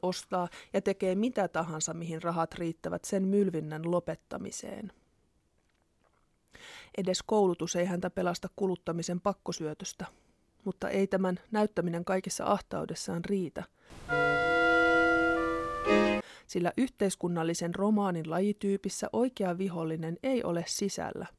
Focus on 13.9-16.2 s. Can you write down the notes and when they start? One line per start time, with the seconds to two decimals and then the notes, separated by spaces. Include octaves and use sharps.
14.10 D3 B4 F5
14.43 E4
15.36 D5
15.86 G#3 D#4 F4 G#4 C5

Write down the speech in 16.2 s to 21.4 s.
sillä yhteiskunnallisen romaanin lajityypissä oikea vihollinen ei ole sisällä,